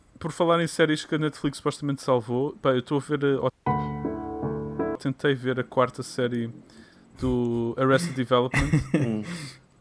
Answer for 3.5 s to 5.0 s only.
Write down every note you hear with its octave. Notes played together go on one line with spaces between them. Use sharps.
D2 F#5 B5
D3 A3 E4
D2
D3 E4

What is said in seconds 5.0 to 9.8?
tentei ver a quarta série do Arrested Development. Hum.